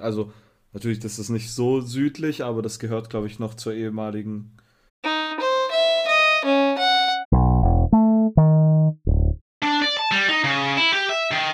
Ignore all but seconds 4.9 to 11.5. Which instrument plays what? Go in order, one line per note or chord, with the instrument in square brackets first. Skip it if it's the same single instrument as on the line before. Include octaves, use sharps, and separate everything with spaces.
[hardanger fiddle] D#4
C5
E5
D#5
C#4
F#5
[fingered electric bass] B1
E1
A3
D#3
D1
[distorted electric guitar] D4
D5
A5
G3
D#4
C#3
E4
G4
E5
D#3